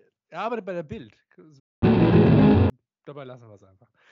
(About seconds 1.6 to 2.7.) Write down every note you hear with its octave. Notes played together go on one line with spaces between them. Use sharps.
A#2 F#3 G#3 A3
A#1 E3
A2 E3 F#3 G#3
D#2 A2 C3
D2 G#3 C4
F#2 A#2